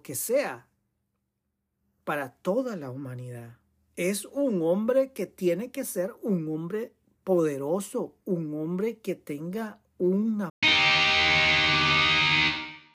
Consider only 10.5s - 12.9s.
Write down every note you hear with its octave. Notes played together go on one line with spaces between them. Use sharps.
D#4 G4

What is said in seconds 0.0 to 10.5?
que sea para toda la humanidad es un hombre que tiene que ser un hombre poderoso, un hombre que tenga una